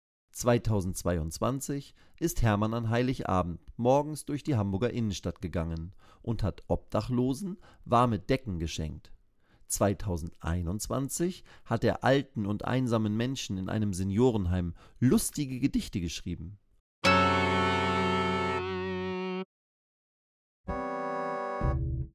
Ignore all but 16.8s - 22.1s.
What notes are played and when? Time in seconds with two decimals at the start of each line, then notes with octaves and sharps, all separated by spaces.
17.05 F#2 C3 F#3 A4 C#5 E6
20.68 E3 G3 B3 C4 C#5
21.61 E1 C#2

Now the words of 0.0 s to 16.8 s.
2022 ist Hermann an Heiligabend morgens durch die Hamburger Innenstadt gegangen und hat Obdachlosen warme Decken geschenkt. 2021 hat er alten und einsamen Menschen in einem Seniorenheim lustige Gedichte geschrieben.